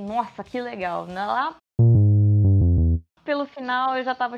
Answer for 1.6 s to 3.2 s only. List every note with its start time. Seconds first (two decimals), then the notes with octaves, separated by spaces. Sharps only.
1.79 A#2
1.95 G#2
2.44 G2
2.61 F2
2.78 E2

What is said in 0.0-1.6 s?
nossa, que legal. Lá